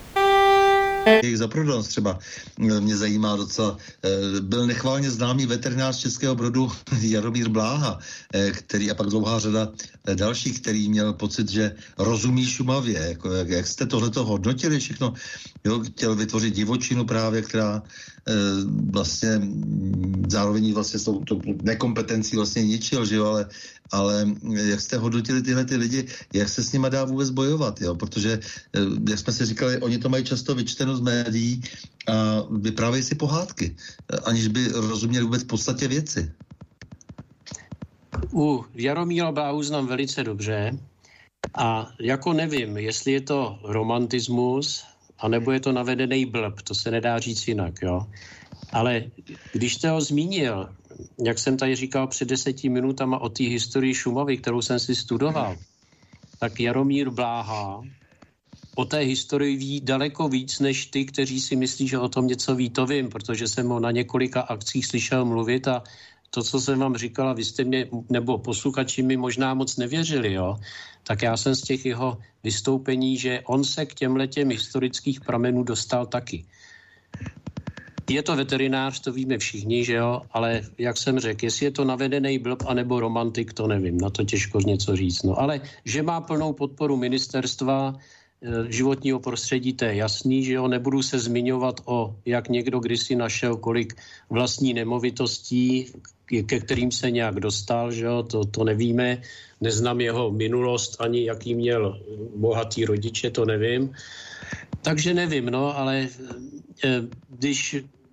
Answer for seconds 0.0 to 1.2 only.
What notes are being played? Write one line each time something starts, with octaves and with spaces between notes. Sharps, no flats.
G4
A3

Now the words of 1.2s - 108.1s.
jejich zaprodanost třeba, e, mě zajímá docela. E, byl nechválně známý veterinář Českého Brodu Jaromír Bláha, který a pak dlouhá řada dalších, který měl pocit, že rozumí Šumavě. Jako, jak, jak jste tohleto hodnotili všechno? Jo, chtěl vytvořit divočinu právě, která vlastně zároveň vlastně s tou, tou nekompetencí vlastně ničil, že jo, ale, ale jak jste hodnotili tyhle ty lidi, jak se s nima dá vůbec bojovat? jo? protože, eh, jak jsme si říkali, oni to mají často vyčteno z médií a vyprávějí si pohádky, eh, aniž by rozuměli vůbec podstatě věci. U Jaromíra Bláhu znám velice dobře a jako nevím, jestli je to romantismus, anebo je to navedený blb, to se nedá říct jinak, jo. Ale když jste ho zmínil, jak jsem tady říkal před deseti minutama o té historii Šumavy, kterou jsem si studoval, tak Jaromír Bláha o té historii ví daleko víc než ty, kteří si myslí, že o tom něco ví, to vím, protože jsem ho na několika akcích slyšel mluvit a to, co jsem vám říkala, vy jste mě, nebo posluchači mi možná moc nevěřili, jo, tak já jsem z těch jeho vystoupení, že on se k těm letěm historických pramenů dostal taky. Je to veterinář, to víme všichni, že jo, ale jak jsem řekl, jestli je to navedený blb anebo romantik, to nevím, na to těžko něco říct. No. Ale že má plnou podporu ministerstva, Eh, životního prostředí, to je jasný, že jo, nebudu se zmiňovat o, jak někdo kdysi našel, kolik vlastní nemovitostí, ke kterým se nějak dostal, že jo, to, to nevíme, neznám jeho minulost, ani jaký měl bohatý rodiče, to nevím. Takže nevím, no, ale eh, když